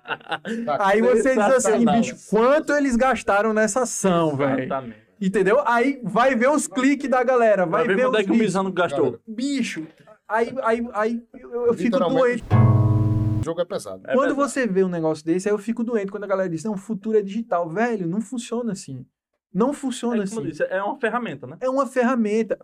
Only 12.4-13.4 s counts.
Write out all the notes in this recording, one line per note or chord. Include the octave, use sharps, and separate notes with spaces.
G#2 B2 F#3 G#3 A3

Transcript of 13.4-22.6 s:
jogo é pesado. É quando verdade. você vê um negócio desse, aí eu fico doente quando a galera diz, não, o futuro é digital. Velho, não funciona assim. Não funciona É, assim. disse, é uma ferramenta, né? é uma ferramenta.